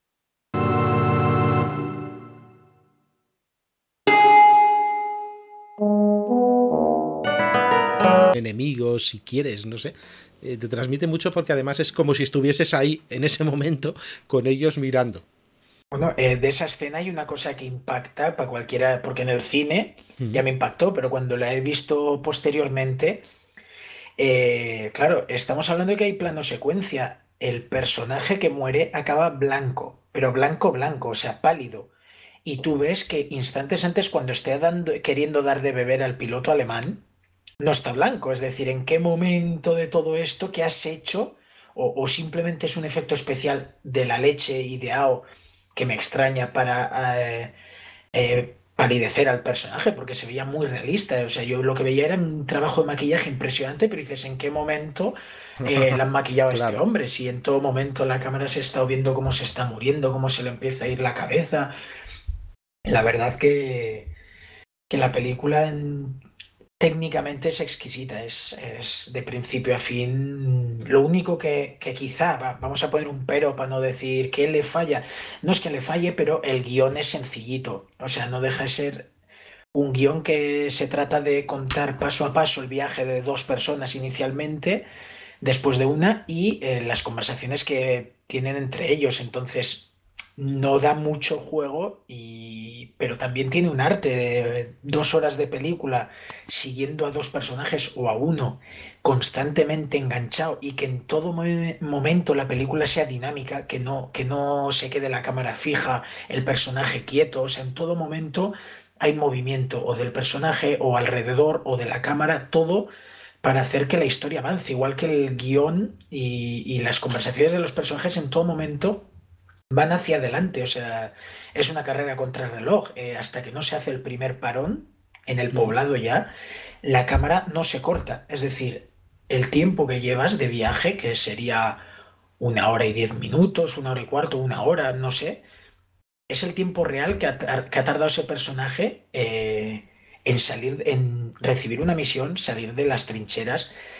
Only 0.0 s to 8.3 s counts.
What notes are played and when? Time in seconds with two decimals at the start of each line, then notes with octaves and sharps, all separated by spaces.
0.54 G2 A#2 D3 F#4 C6 E6
4.07 G#4
5.80 G#3
6.29 B3
6.71 D#2
7.24 D4 F#5
7.39 E4
7.54 B3
7.71 A#4
8.00 F#3 G#3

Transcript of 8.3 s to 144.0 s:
enemigo, si quieres, no sé. Eh, te transmite mucho porque además es como si estuvieses ahí en ese momento con ellos mirando. Bueno, eh, de esa escena hay una cosa que impacta para cualquiera, porque en el cine ya me impactó, pero cuando la he visto posteriormente, eh, claro, estamos hablando de que hay plano secuencia. El personaje que muere acaba blanco, pero blanco, blanco, o sea, pálido. Y tú ves que instantes antes, cuando esté dando, queriendo dar de beber al piloto alemán, no está blanco. Es decir, ¿en qué momento de todo esto que has hecho? O, o simplemente es un efecto especial de la leche ideado que me extraña para eh, eh, palidecer al personaje, porque se veía muy realista. O sea, yo lo que veía era un trabajo de maquillaje impresionante, pero dices, ¿en qué momento eh, le han maquillado a este hombre? Si en todo momento la cámara se está viendo cómo se está muriendo, cómo se le empieza a ir la cabeza. La verdad que, que la película en, técnicamente es exquisita, es, de principio a fin. Lo único que, quizá, vamos a poner un pero para no decir que le falla, no es que le falle, pero el guion es sencillito, o sea, no deja de ser un guion que se trata de contar paso a paso el viaje de dos personas inicialmente, después de una, y eh, las conversaciones que tienen entre ellos, entonces no da mucho juego, y, pero también tiene un arte de dos horas de película siguiendo a dos personajes o a uno constantemente enganchado y que en todo momento la película sea dinámica, que no, que no se quede la cámara fija, el personaje quieto, o sea, en todo momento hay movimiento o del personaje o alrededor o de la cámara, todo para hacer que la historia avance, igual que el guion y, y las conversaciones de los personajes en todo momento van hacia adelante, o sea, es una carrera contra reloj. Eh, hasta que no se hace el primer parón en el poblado ya, la cámara no se corta. Es decir, el tiempo que llevas de viaje, que sería una hora y diez minutos, una hora y cuarto, una hora, no sé, es el tiempo real que ha, tardado ese personaje eh, en salir, en recibir una misión, salir de las trincheras,